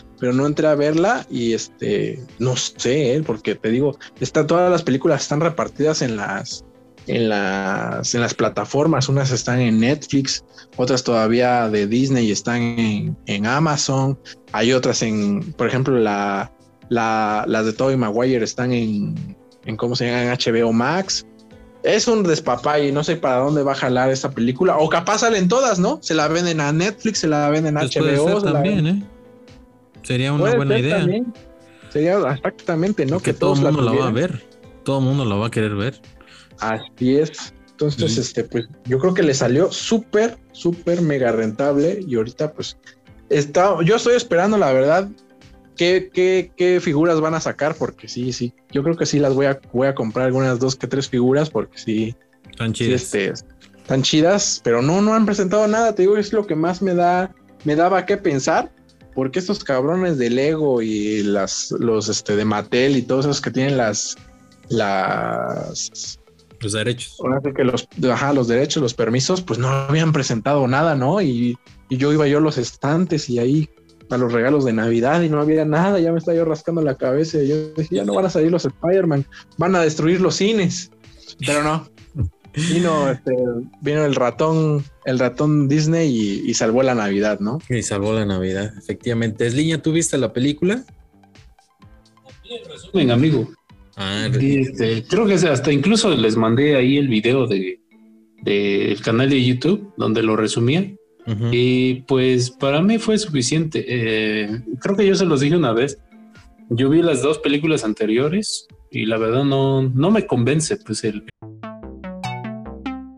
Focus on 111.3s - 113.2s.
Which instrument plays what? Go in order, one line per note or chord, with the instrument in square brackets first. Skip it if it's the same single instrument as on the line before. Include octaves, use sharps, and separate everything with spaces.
[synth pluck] A2
A3
C2
F#3
B2 F#5 A5
A3
C2
C4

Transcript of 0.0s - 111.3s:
pero no entré a verla y este, no sé, ¿eh? porque te digo, está, todas las películas están repartidas en las, en las, en las plataformas, unas están en Netflix, otras todavía de Disney están en, en Amazon, hay otras en, por ejemplo, la, la, las de Tobey Maguire están en, en, ¿cómo se llama? En HBO Max. Es un y no sé para dónde va a jalar esta película, o capaz salen todas, ¿no? Se la venden a Netflix, se la venden a HBO. también, ¿eh? Sería una buena idea. Sería exactamente, ¿no? que todo el mundo la, va a ver. Todo el mundo la va a querer ver. Así es. Entonces, este, pues yo creo que le salió súper, súper mega rentable y ahorita, pues, está, yo estoy esperando, la verdad, qué, qué, qué, figuras van a sacar, porque sí, sí, yo creo que sí las voy a, voy a comprar algunas dos que tres figuras, porque sí, están chidas. este, están chidas, pero no, no han presentado nada, te digo, es lo que más me da, me daba que pensar, porque estos cabrones de Lego y las, los este, de Mattel y todos esos que tienen las, las los derechos. que los, ajá, los derechos, los permisos, pues no habían presentado nada, ¿no? Y, y yo iba yo a los estantes y ahí a los regalos de Navidad y no había nada, ya me estaba yo rascando la cabeza y yo dije, ya no van a salir los Spider-Man, van a destruir los cines, pero no. Vino, este, vino el ratón, el ratón Disney y, salvó la Navidad, ¿no? Y salvó la Navidad, efectivamente. Es línea, ¿tú viste la película? Resumen, amigo. Ah, este, creo que hasta incluso les mandé ahí el video de del canal de YouTube donde lo resumía. Y pues para mí fue suficiente. Eh, creo que yo se los dije una vez. Yo vi las dos películas anteriores y la verdad no, no me convence, pues el,